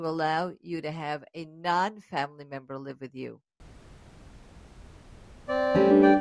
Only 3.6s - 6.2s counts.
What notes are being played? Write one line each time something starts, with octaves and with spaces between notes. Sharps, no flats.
C4 D5
G3 A3 C#4
G2
D5 G5